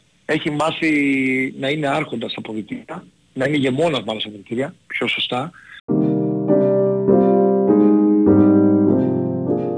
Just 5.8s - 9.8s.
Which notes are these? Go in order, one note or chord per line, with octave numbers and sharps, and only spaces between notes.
C3 D#3 G3 A#3
C3 G3 D4 G4 D5
G3 C4 F4
G#3 D#4 G#4
G#2 G3 C4 D#4 G4
C3 F3 C4
A#3 D4 F4 G#4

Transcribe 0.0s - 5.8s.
έχει μάθει να είναι άρχοντας από διτήρια, να είναι ηγεμόνας μάλλον από διτήρια, πιο σωστά,